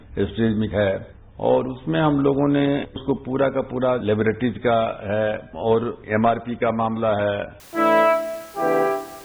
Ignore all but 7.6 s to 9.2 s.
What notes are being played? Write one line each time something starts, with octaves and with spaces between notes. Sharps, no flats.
A2 E3 A3 D4 E4
D2 C#3 E3 B3 D4 E4 G4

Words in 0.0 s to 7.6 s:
स्टेज में है। और उसमें हम लोगों ने उसको पूरा का पूरा लेबोरेटरीज का है और एमआरपी का मामला है